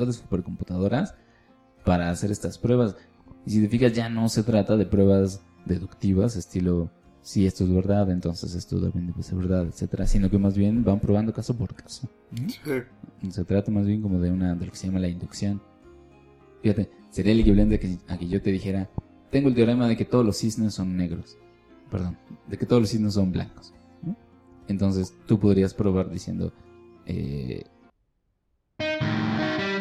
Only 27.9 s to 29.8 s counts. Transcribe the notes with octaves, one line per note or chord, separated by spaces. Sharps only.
D#4
A2 D#3
D#4 F#4
G3